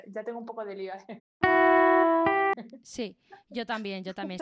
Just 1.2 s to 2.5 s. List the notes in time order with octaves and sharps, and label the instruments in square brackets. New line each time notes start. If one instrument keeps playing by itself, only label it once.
[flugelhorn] E4 [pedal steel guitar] F#4
[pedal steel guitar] G4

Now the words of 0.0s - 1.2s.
Ya, tengo un poco de lío.